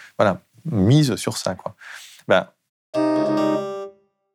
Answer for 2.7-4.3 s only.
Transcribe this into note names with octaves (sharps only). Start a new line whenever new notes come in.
C3 D#4
C#2
D#4
G3